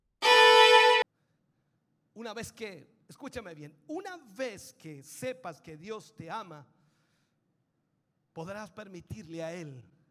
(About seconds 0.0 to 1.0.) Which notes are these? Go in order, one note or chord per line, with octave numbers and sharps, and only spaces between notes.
A4 B4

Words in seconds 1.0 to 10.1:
Una vez que, escúchame bien, una vez que sepas que Dios te ama, podrás permitirle a Él